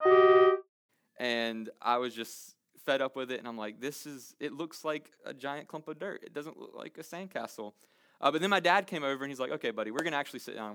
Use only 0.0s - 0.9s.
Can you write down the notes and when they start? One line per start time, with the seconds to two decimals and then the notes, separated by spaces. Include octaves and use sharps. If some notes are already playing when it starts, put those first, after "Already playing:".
0.01 D#5
0.05 F#4
0.09 G4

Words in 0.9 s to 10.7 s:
And I was just fed up with it. And I'm like, this is, it looks like a giant clump of dirt. It doesn't look like a sandcastle. Uh, but then my dad came over and he's like, okay, buddy, we're going to actually sit down.